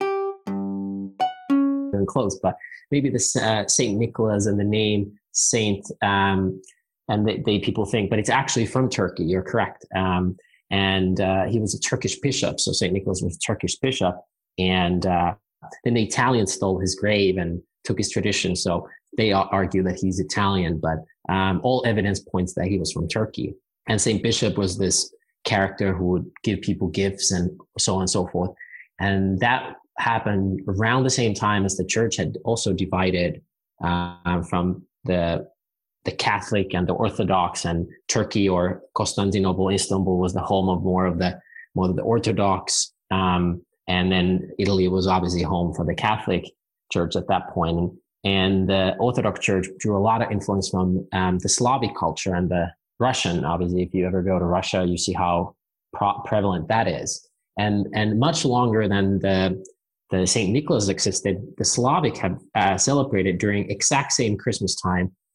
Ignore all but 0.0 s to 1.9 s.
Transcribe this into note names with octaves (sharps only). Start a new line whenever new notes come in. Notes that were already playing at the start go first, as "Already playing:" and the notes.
G4
G2
F#5
C#4